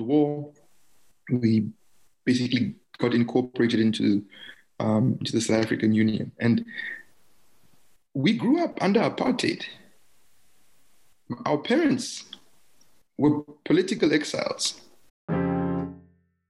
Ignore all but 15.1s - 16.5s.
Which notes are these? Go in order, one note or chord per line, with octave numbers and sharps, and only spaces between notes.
F2 C#3 F3 C4 G4